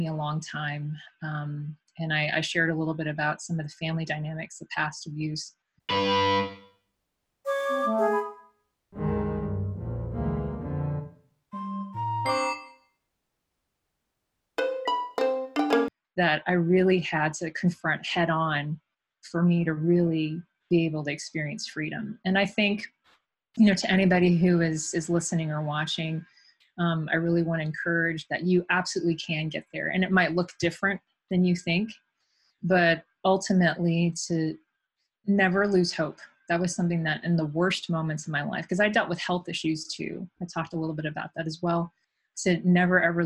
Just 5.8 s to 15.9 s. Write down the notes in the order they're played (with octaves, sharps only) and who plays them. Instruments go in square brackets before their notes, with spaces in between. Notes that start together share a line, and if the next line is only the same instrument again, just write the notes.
[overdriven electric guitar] G2 B4
[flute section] C#5 D6
[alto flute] C4
A3
[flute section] G#4
[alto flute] B5
[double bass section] C2 F#2 D#3 G3 G#3
G2
A#1 E2
D2 E3 G#3 A#3
F2 B2 D3
[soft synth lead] G3 [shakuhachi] C6
[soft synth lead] A2 [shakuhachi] A#5
[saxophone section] C4 D4 [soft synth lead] C#6 [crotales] D6 C7
[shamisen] B4 C5
B5
C4 C5
D4 G5
A#3 C#4